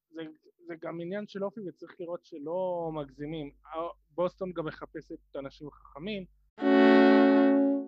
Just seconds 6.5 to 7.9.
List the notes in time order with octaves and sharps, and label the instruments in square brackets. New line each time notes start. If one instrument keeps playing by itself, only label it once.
[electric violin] A3 F#4 [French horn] C#4